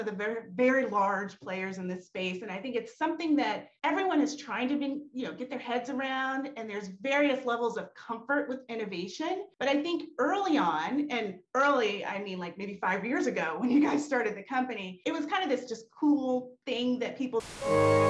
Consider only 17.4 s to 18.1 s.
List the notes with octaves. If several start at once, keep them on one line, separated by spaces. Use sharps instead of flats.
G#2 D#3 G#3 C#5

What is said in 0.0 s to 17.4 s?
of the very very large players in this space and i think it's something that everyone is trying to be you know get their heads around and there's various levels of comfort with innovation. But i think early on and early i mean like maybe five years ago when you guys started the company it was kind of this just cool thing that people